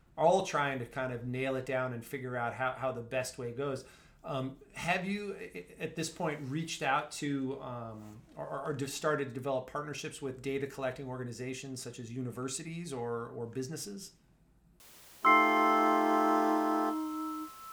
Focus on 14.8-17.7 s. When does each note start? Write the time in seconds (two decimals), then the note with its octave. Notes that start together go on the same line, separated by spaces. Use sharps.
15.25 A3 D#4 F4 G4 C6 E6 C7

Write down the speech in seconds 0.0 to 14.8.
all trying to kind of nail it down and figure out how, how the best way goes. Um, have you, at this point, reached out to um, or, or started to develop partnerships with data collecting organizations such as universities or, or businesses?